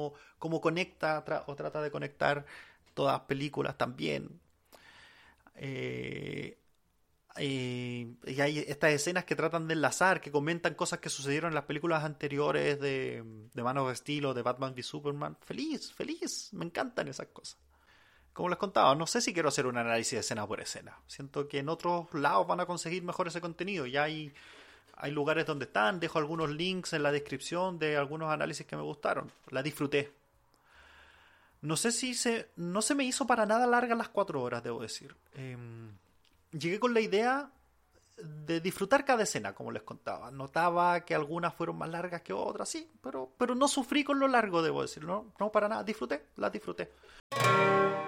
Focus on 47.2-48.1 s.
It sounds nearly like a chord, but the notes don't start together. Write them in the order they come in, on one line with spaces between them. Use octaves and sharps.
C#4 A#3 D#3 G3